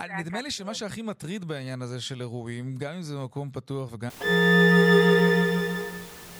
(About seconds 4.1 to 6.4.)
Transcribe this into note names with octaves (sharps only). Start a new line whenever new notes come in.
F3 G#4 A#4 A6